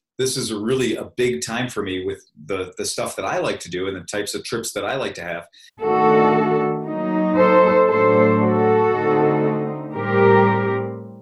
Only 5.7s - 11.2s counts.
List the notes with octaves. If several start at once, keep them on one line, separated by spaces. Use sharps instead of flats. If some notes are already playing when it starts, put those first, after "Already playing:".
D#3 A3 D4 F#4 A4
F#3 A#3 D#4
A4 C5
A2 F#3 A3 D4 A4 C5
F#4 A4
D3 A3 C4 D#4
A2 G3 C4 G4 A#4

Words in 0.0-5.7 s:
This is a really a big time for me with the the stuff that I like to do and the types of trips that I like to have.